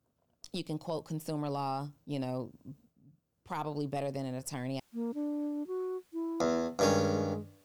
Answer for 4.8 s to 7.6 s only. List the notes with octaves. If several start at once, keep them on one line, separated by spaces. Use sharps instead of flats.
A#3
D4
F#4
E4
E2
G2 D#3 G#3 C#4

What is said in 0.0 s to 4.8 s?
You can quote consumer law, you know, probably better than an attorney.